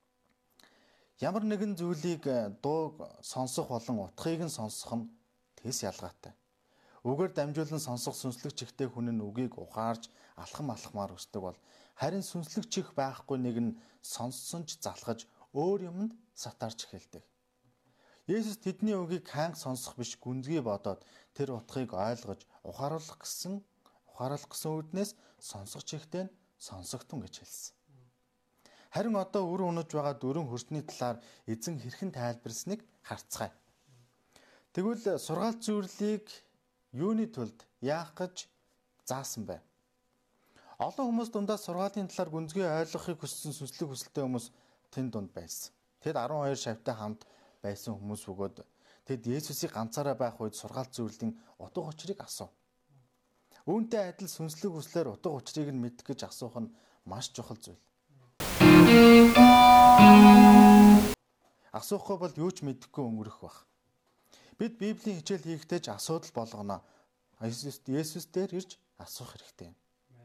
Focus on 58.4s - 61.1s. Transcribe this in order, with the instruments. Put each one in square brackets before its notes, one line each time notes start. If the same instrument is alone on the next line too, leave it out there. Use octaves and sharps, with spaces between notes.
[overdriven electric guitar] F3 D#4
A#3
[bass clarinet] B3 [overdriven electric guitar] D5
[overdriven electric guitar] G#3